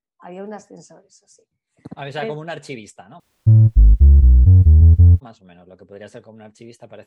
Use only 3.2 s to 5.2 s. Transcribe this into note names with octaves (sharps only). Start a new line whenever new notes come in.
A2
G#1
C#2
B1
F#2
D#2
E2
F2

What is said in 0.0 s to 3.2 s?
Había un ascensor, eso sí. A ver, o sea, como un archivista, ¿no?